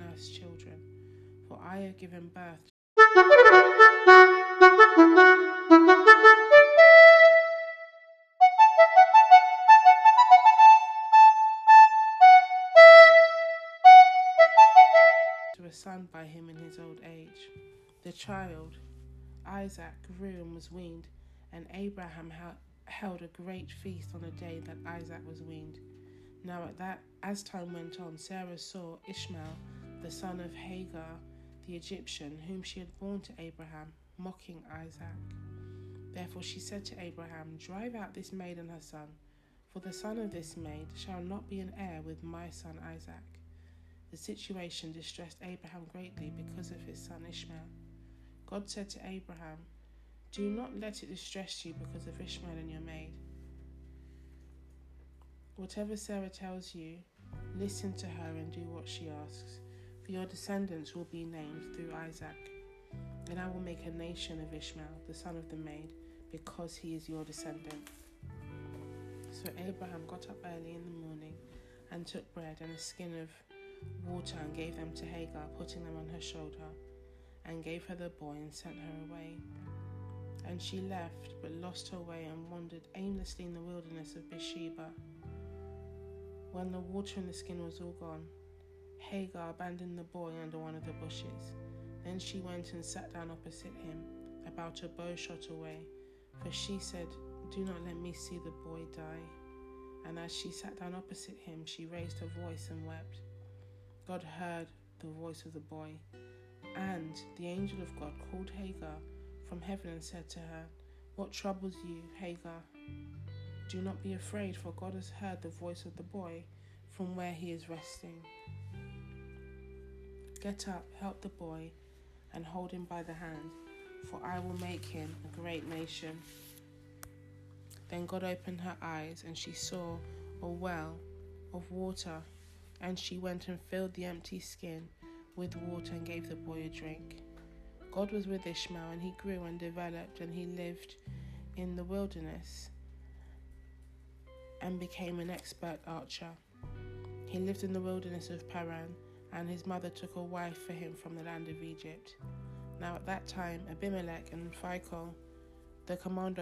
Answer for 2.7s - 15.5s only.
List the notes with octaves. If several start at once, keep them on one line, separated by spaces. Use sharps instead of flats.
A4
F#4
D5
B4
A4
F#4
A4
F#4
F#4
A4
E4
F#4
E4
F#4
A4
A4
D5
E5
F#5
A5
E5
F#5
A5
F#5
A5
F#5
A5
B5
F#5
A5
A5
A5
A5
F#5
E5
F#5
E5
A5
F#5
E5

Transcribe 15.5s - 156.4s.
to a son by him in his old age. The child, Isaac, grew and was weaned, and Abraham held a great feast on the day that Isaac was weaned. Now at that, as time went on, Sarah saw Ishmael, the son of Hagar, the Egyptian, whom she had borne to Abraham, mocking Isaac. Therefore she said to Abraham, Drive out this maid and her son, for the son of this maid shall not be an heir with my son Isaac. The situation distressed Abraham greatly because of his son Ishmael. God said to Abraham, Do not let it distress you because of Ishmael and your maid. Whatever Sarah tells you, listen to her and do what she asks, for your descendants will be named through Isaac. And I will make a nation of Ishmael, the son of the maid, because he is your descendant. So Abraham got up early in the morning and took bread and a skin of water and gave them to Hagar, putting them on her shoulder and gave her the boy and sent her away. And she left, but lost her way and wandered aimlessly in the wilderness of Beersheba. When the water in the skin was all gone, Hagar abandoned the boy under one of the bushes. Then she went and sat down opposite him, about a bow shot away, for she said, Do not let me see the boy die. And as she sat down opposite him, she raised her voice and wept. God heard the voice of the boy and the angel of God called Hagar from heaven and said to her, What troubles you, Hagar? Do not be afraid, for God has heard the voice of the boy from where he is resting. Get up, help the boy, and hold him by the hand, for I will make him a great nation. Then God opened her eyes, and she saw a well of water, and she went and filled the empty skin with water and gave the boy a drink. God was with Ishmael, and he grew and developed, and he lived in the wilderness. and became an expert archer. He lived in the wilderness of Paran, and his mother took a wife for him from the land of Egypt. Now at that time, Abimelech and Phicol, the commander